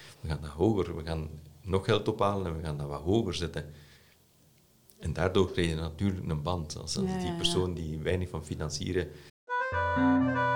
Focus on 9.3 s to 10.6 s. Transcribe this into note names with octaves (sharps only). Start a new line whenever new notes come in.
B4
C5
F2 B4 D5
D3 G3 C4
B2 D5
C5
B4 D5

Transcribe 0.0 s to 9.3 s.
We gaan dat hoger, we gaan nog geld ophalen en we gaan dat wat hoger zetten. En daardoor krijg je natuurlijk een band. Als, die persoon die weinig van financieren